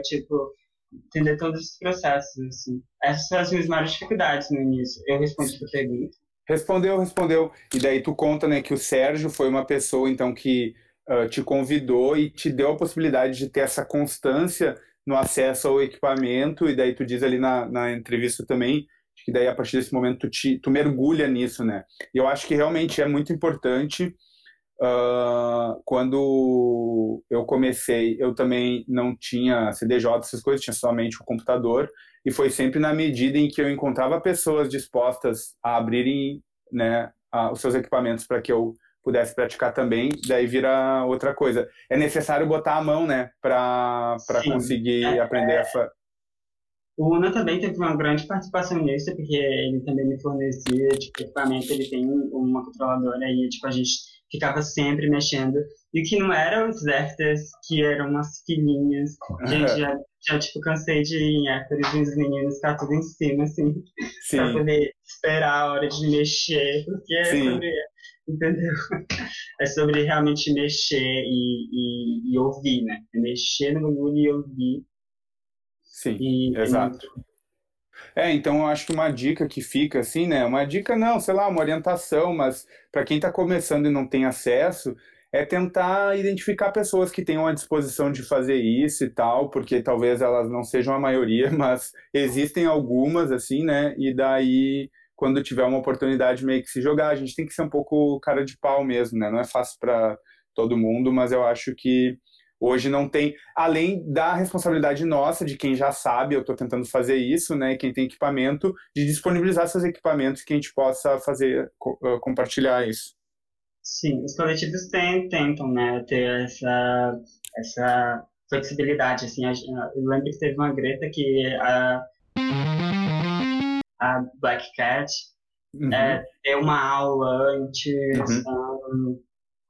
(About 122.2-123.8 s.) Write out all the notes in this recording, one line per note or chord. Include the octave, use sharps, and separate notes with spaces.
C4
C#3
D#3
F3
G3
D#3
F3
C4
C#4